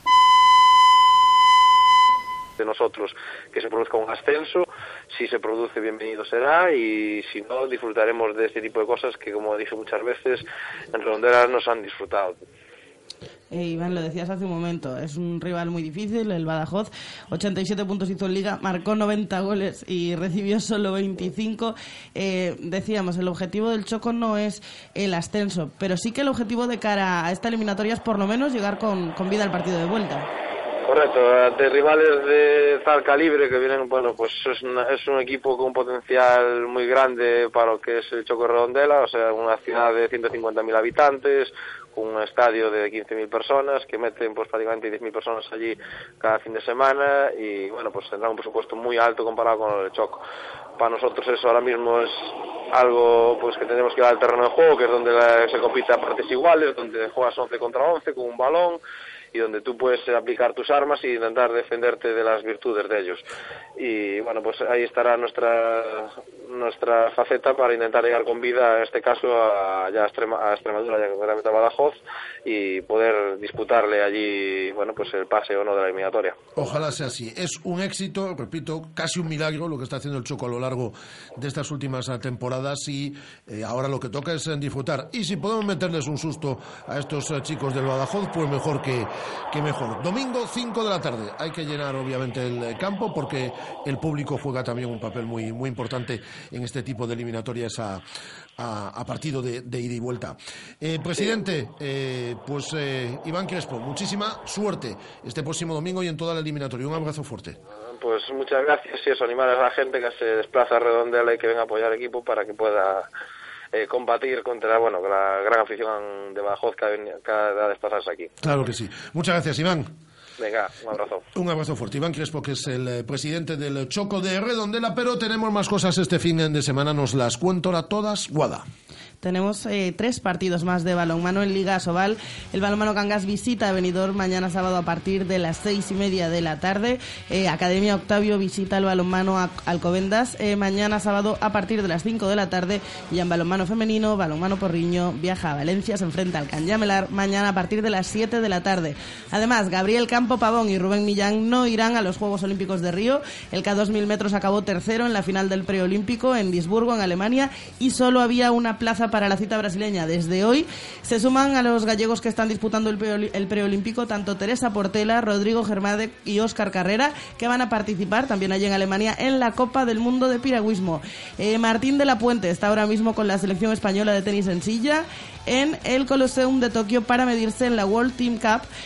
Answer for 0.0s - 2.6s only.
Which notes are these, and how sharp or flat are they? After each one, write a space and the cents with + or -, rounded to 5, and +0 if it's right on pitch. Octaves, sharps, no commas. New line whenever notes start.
B5 +40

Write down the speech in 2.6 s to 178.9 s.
de nosotros que se produzca un ascenso. Si se produce, bienvenido será y si no, disfrutaremos de este tipo de cosas que, como dije muchas veces, en Redonderas nos han disfrutado. Eh, Iván, lo decías hace un momento, es un rival muy difícil, el Badajoz, 87 puntos hizo en liga, marcó 90 goles y recibió solo 25. Eh, decíamos, el objetivo del Choco no es el ascenso, pero sí que el objetivo de cara a esta eliminatoria es por lo menos llegar con, con vida al partido de vuelta. Correcto, ante rivales de tal calibre que vienen, bueno, pues es, una- es un equipo con un potencial muy grande para lo que es el Choco Redondela, o sea, una ciudad de 150.000 habitantes, con un estadio de 15.000 personas que meten pues prácticamente 10.000 personas allí cada fin de semana y bueno, pues tendrá un presupuesto muy alto comparado con el de Choco. Para nosotros eso ahora mismo es algo pues que tenemos que ir al terreno de juego, que es donde la- se compite a partes iguales, donde juegas 11 contra 11 con un balón y donde tú puedes aplicar tus armas y intentar defenderte de las virtudes de ellos. Y bueno, pues ahí estará nuestra nuestra faceta para intentar llegar con vida, en este caso, a, ya a, Extrema- a Extremadura, ya concretamente a Badajoz, y poder disputarle allí, bueno, pues el pase o no de la eliminatoria. Ojalá sea así. Es un éxito, repito, casi un milagro lo que está haciendo el Choco a lo largo de estas últimas eh, temporadas y eh, ahora lo que toca es eh, disfrutar. Y si podemos meterles un susto a estos eh, chicos del Badajoz, pues mejor que, que mejor. Domingo 5 de la tarde. Hay que llenar obviamente el eh, campo porque el público juega también un papel muy, muy importante en este tipo de eliminatorias a, a, partido de, ida y vuelta. Eh, presidente, eh, pues eh, Iván Crespo, muchísima suerte este próximo domingo y en toda la eliminatoria. Un abrazo fuerte. Pues muchas gracias y eso, animar a la gente que se desplaza y que venga a apoyar al equipo para que pueda eh, combatir contra bueno la gran afición de Badajoz que ha desplazarse aquí. Claro que sí. Muchas gracias, Iván. Venga, un abrazo. Un abrazo fuerte. Iván Crespo, que es el eh, presidente del Choco de Redondela, pero tenemos más cosas este fin de semana. Nos las cuento ahora todas. Guada. Tenemos eh, tres partidos más de balonmano en Liga Sobal. El balonmano Cangas visita a Benidorm mañana sábado a partir de las seis y media de la tarde. Eh, Academia Octavio visita el balonmano Alcobendas eh, mañana sábado a partir de las cinco de la tarde. Y en balonmano femenino, balonmano Porriño viaja a Valencia, se enfrenta al Canyamelar mañana a partir de las siete de la tarde. Además, Gabriel Campo Pavón y Rubén Millán no irán a los Juegos Olímpicos de Río. El K2000 metros acabó tercero en la final del preolímpico en Duisburgo, en Alemania, y solo había una plaza para la cita brasileña. Desde hoy se suman a los gallegos que están disputando el preolímpico tanto Teresa Portela, Rodrigo Germade y Óscar Carrera, que van a participar también allí en Alemania en la Copa del Mundo de Piragüismo. Eh, Martín de la Puente está ahora mismo con la selección española de tenis en silla en el Colosseum de Tokio para medirse en la World Team Cup.